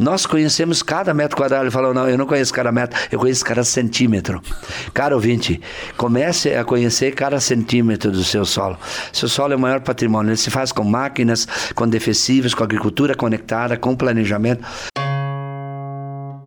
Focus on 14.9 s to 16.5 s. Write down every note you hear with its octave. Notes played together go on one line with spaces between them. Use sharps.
C#3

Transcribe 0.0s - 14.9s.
Nós conhecemos cada metro quadrado. Ele falou: não, eu não conheço cada metro, eu conheço cada centímetro. Caro ouvinte, comece a conhecer cada centímetro do seu solo. Seu solo é o maior patrimônio. Ele se faz com máquinas, com defensivos, com agricultura conectada, com planejamento.